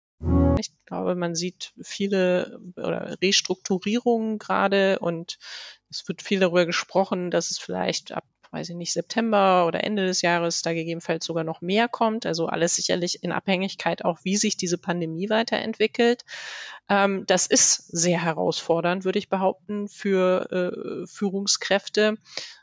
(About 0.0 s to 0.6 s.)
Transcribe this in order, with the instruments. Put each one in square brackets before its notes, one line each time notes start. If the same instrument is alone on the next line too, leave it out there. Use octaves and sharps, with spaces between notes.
[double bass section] E2 B2 F#3 C#4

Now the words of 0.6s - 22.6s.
Ich glaube, man sieht viele oder Restrukturierungen gerade und es wird viel darüber gesprochen, dass es vielleicht ab weiß ich nicht, September oder Ende des Jahres da gegebenenfalls sogar noch mehr kommt. Also alles sicherlich in Abhängigkeit auch, wie sich diese Pandemie weiterentwickelt. Ähm, das ist sehr herausfordernd, würde ich behaupten, für äh, Führungskräfte.